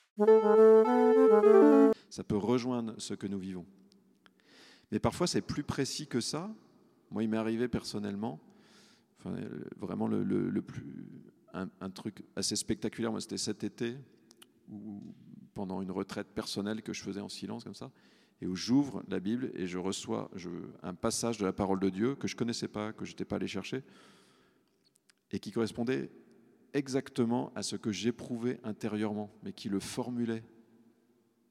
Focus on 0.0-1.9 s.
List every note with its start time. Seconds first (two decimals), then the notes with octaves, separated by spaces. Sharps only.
0.18 G#3
0.27 A3 A4
0.41 G#3
0.56 A3
0.84 B3 A4
1.14 C4
1.29 G#3
1.43 A3 G#4
1.53 G4
1.62 D4
1.72 C#4